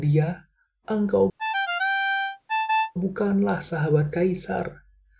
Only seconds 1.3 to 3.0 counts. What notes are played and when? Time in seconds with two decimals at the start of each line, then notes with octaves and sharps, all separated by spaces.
1.40 A5
1.53 G5
1.67 F5
1.80 G5
2.50 A5
2.69 A5